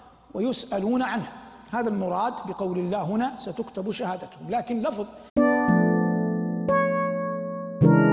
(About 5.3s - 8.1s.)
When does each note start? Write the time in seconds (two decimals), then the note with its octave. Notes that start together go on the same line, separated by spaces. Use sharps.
5.37 B3 D4 D5
5.68 F3 A3
6.69 C#5
7.81 C#3 E3 G#3 D4 A#4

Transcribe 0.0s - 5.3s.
ويسألون عنه. هذا المراد بقول الله هنا ستكتب شهادتهم. لكن لفظ